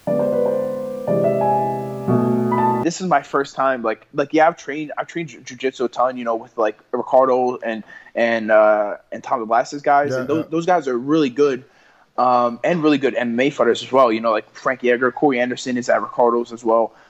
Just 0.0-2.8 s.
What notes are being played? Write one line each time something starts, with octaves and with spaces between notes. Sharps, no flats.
D3 G#3 B3 D5
C5
B4
C5
C3 E3 G#3 D5
E5
G#5
B2 A3
B5
A5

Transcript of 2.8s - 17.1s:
This is my first time like like yeah, I've trained I've trained jiu-jitsu a ton, you know, with like Ricardo and and uh and Tom DeBlass's guys yeah, and those, yeah. those guys are really good. Um, and really good MMA fighters as well. You know, like Frankie Edgar, Corey Anderson is at Ricardo's as well.